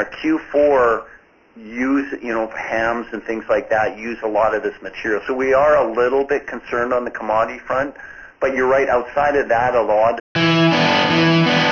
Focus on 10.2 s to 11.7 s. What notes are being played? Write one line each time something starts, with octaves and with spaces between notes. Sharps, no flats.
E3
B3 D4
E3
B3 D4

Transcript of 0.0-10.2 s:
our Q4 use you know hams and things like that use a lot of this material. So we are a little bit concerned on the commodity front. But you're right. Outside of that, a lot